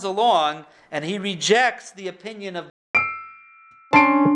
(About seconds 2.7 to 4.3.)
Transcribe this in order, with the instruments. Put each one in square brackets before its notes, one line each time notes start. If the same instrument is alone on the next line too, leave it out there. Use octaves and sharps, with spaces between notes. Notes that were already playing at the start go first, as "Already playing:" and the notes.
[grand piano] E6 C7 D7
[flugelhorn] C#4 [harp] D4 [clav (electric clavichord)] A5 [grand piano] C6 C7 D7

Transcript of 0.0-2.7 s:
along and he rejects the opinion of